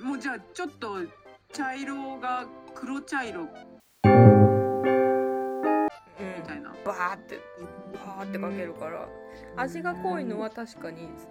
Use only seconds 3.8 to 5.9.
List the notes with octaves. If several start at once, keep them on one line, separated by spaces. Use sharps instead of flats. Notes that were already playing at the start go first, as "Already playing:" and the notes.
G#2 C4 G4 C5 G5
A#2
G#2
C4 G4 C5 G5
D#4 G#4 D#5 G#5